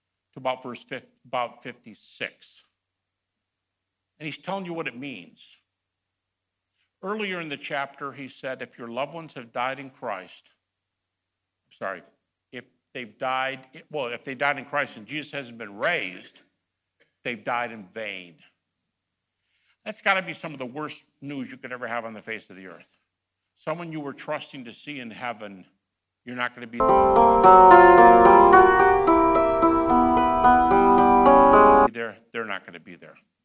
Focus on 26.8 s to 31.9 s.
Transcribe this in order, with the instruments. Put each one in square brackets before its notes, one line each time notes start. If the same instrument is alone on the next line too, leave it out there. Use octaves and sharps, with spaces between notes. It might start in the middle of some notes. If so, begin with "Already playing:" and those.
Already playing: [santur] A3 C4
G3
A#3
F#3
F4
A#3
G3
F#4
G4
E4
E5
E4
B3
B4
B3
G3
G3
C#4
G#3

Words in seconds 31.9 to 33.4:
there, they're not going to be there.